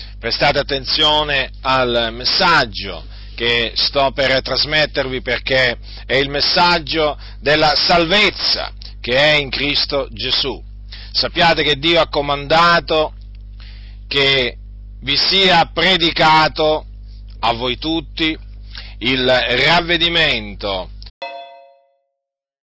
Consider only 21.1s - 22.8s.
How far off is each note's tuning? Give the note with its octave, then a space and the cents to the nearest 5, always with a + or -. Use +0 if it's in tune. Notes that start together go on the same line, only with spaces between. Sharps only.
C#5 -10 F5 -30 A#5 +0